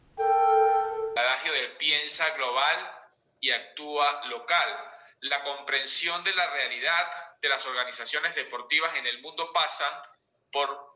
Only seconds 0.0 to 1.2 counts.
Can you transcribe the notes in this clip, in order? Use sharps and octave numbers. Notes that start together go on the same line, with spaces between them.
A4 A#4 G5